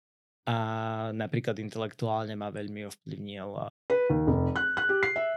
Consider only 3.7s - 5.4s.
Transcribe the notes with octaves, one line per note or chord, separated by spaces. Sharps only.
B4
D#2
F1
F#6
F#6
G4
C7
E5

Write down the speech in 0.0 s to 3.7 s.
A napríklad intelektuálne ma veľmi ovplyvnil